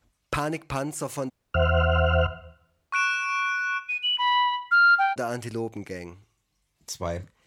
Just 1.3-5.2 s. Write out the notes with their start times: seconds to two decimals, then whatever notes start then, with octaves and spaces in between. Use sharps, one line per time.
1.54 E2 C5 E5 F#5 F6
2.92 C#6 F#6 D7 E7
3.89 D#7
4.03 F#7
4.19 B5
4.71 F6
4.99 G5